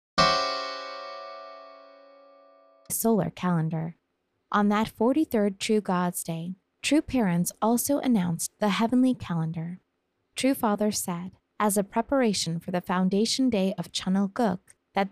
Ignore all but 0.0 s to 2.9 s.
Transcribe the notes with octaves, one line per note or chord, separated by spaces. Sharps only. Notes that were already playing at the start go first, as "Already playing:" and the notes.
C#4 E4 F#4 G4 C5